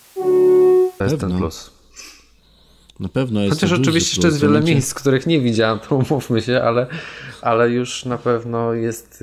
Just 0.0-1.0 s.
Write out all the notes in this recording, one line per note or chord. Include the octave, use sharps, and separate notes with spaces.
D2 D3 F#3 F#4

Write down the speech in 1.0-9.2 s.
jest pewno. ten plus. Na pewno jest Chociaż oczywiście jeszcze jest wiele miejsc, których nie widziałem, to umówmy się, ale, ale już na pewno jest